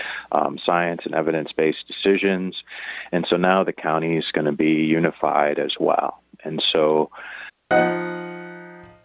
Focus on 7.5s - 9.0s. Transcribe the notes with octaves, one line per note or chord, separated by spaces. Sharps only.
F3 D#4 F#5